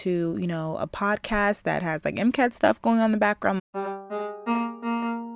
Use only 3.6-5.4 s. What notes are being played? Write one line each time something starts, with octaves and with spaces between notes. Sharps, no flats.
G3
G#3
A#3
A#3